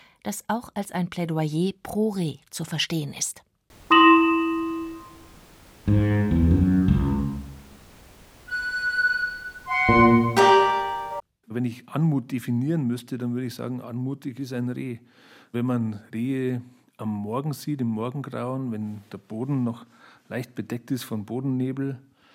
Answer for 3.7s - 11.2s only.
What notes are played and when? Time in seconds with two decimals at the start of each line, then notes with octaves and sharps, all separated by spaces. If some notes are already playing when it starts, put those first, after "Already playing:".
3.90 E4 C6 D#6 A#6 E7 F#7
5.88 G#2
6.31 E2
6.51 F#2
6.88 C#2
8.48 F#6
9.67 F#5 C6
9.89 A#2
10.37 G4 A#4 D5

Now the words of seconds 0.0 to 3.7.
das auch als ein Plädoyer pro Reh zu verstehen ist.